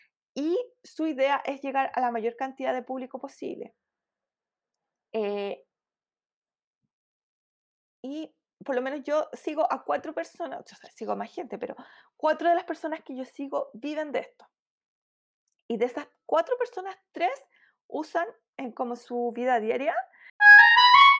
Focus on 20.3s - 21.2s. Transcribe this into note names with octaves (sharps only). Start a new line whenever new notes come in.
G#5
A#5
B5
C#6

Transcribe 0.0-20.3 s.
y su idea es llegar a la mayor cantidad de público posible. Eh, y por lo menos yo sigo a cuatro personas, sigo a más gente, pero cuatro de las personas que yo sigo viven de esto. Y de esas cuatro personas, tres usan en como su vida diaria